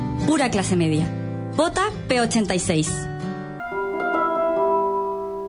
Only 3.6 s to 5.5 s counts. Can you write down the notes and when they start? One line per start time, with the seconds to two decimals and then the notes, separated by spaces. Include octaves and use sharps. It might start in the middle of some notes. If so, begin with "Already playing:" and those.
Already playing: B3 F5
3.71 G3
3.93 E4
4.00 F5
4.13 E4 E5
4.35 E4
4.56 G3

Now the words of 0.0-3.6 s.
pura clase media. Vota P86.